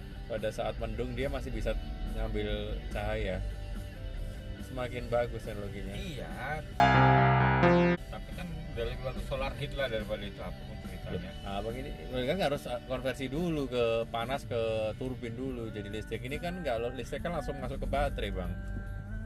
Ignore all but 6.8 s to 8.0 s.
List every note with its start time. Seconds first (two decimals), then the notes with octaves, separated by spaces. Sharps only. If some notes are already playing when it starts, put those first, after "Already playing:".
Already playing: C2 F5 G#5
6.94 C3
7.18 C2
7.40 C2
7.63 F3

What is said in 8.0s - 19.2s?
tapi kan udah lebih bagus solar heat lah daripada itu apa pun ceritanya. Nah, begini, mereka nggak harus konversi dulu ke panas ke turbin dulu jadi listrik. Ini kan nggak listrik kan langsung masuk ke baterai bang.